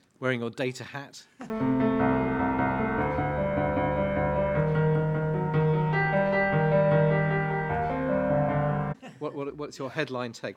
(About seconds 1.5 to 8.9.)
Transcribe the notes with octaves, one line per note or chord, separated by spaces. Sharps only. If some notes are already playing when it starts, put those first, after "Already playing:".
Already playing: A3
C3
A3
C2
F#3
C2
C2
A3
D2
D2
G3
D2
D2
G3
D2
G3
D#3
D#3
D#3
D#3
F#3
D#3
F#3
G4
G3
G4
D#3
G3
D#3
G4
G4
G4
D#2
C4
G3
D3
D3
G3